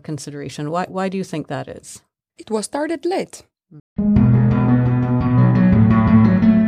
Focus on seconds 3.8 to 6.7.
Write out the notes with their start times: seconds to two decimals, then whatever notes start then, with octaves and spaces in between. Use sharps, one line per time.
3.98 G#3
4.16 B2
4.33 G#3
4.50 B2
4.68 B3
4.85 B2
5.02 B2
5.20 B2
5.37 F#3
5.55 F#3
5.72 A2
5.90 A2
6.07 A2
6.24 F#3
6.42 A3